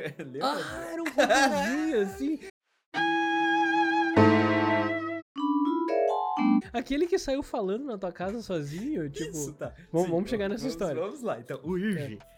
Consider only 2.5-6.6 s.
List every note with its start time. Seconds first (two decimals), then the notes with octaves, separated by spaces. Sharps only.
2.94 E4 G#5
4.16 G#2 A3 E5
5.36 C#4 D4 B5
5.65 E4 F4 B5
5.88 G#4 A#4 C#5 D5 E5 F5
6.08 F#5 G#5 A5 C6
6.37 G3 A3 B3 C#4 D4 G5